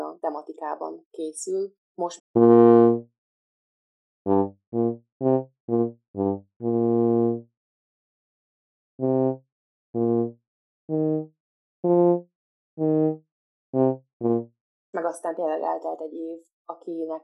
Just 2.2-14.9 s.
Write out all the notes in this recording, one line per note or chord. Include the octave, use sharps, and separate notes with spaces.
A#2
G2
A#2
C3
A#2
G2
A#2
C3
A#2
D#3
F3
D#3
C3
A#2